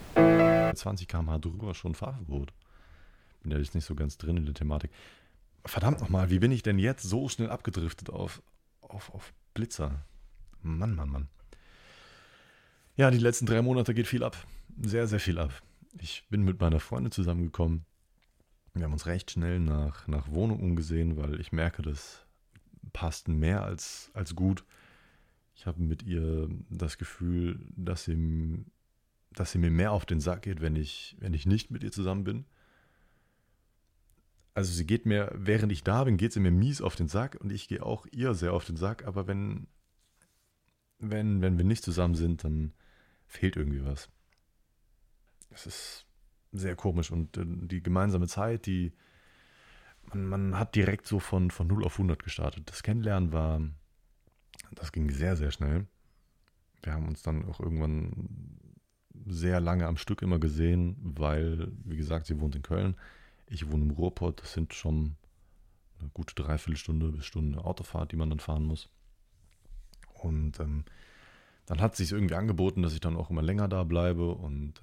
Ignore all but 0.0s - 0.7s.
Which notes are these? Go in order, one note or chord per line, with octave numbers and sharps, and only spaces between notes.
A2 E3
E5